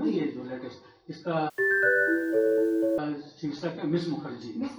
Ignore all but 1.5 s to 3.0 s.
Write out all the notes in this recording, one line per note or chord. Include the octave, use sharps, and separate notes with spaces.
G4 A6
G6
B4 D5 F#6
E4
A4 C#5
E4
C#5